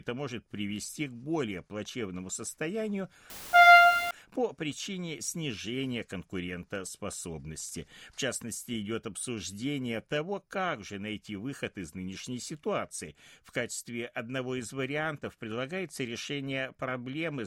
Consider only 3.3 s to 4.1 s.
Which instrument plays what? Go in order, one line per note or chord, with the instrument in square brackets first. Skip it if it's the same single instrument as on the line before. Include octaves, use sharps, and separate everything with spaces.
[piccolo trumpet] F5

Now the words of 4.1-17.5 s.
по причине снижения конкурентоспособности. В частности, идет обсуждение того, как же найти выход из нынешней ситуации. В качестве одного из вариантов предлагается решение проблемы